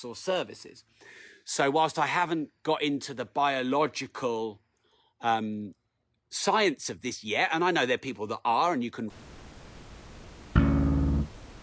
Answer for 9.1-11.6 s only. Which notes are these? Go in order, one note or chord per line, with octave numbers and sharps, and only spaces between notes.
A1 D2 C#4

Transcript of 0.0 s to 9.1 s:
or services. So, whilst I haven't got into the biological um, science of this yet, and I know there are people that are, and you can